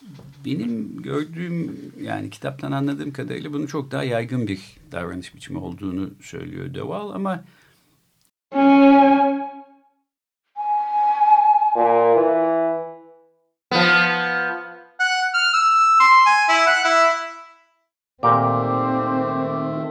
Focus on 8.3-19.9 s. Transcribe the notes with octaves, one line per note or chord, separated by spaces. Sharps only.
C#4 G#5
G#5
A#2
E3
F3 B3
F#5
F6
E6
C6
G#5
E4
F#5
E4
A#2 D#3 A3 C4 G4 A#4 D6